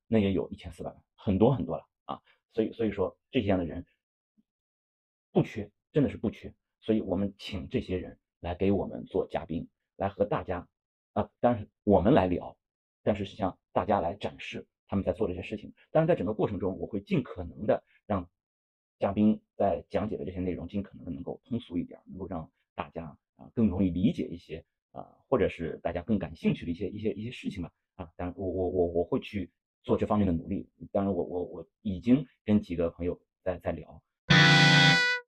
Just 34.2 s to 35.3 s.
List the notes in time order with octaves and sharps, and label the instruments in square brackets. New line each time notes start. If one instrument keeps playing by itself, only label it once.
[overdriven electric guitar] F2 [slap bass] D3 D#3 F3 [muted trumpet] B4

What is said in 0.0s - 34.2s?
那也有一千四百万，很多很多了啊！所以所以说这些样的人不缺，真的是不缺。所以我们请这些人来给我们做嘉宾，来和大家啊，当然我们来聊，但是向大家来展示他们在做这些事情。当然在整个过程中，我会尽可能的让嘉宾在讲解的这些内容尽可能的能够通俗一点，能够让大家啊更容易理解一些啊，或者是大家更感兴趣的一些一些一些事情吧啊。当然我我我我会去。做这方面的努力，当然我我我已经跟几个朋友在在聊，